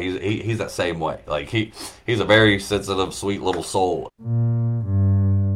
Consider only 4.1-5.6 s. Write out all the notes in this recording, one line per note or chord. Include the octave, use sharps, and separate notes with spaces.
A#2
G2